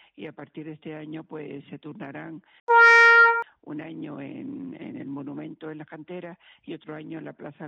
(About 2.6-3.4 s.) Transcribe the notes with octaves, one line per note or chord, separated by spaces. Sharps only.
A#4